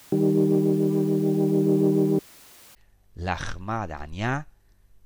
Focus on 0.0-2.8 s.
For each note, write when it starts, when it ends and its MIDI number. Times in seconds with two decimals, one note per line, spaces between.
0.12 2.19 51
0.12 2.19 55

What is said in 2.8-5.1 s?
Lachmadania,